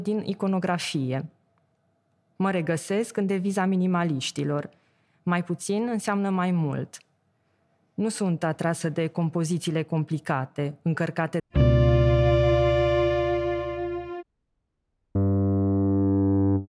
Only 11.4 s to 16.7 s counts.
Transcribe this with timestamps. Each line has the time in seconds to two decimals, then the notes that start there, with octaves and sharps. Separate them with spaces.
11.56 C#2 B2 F4 D5
15.15 G2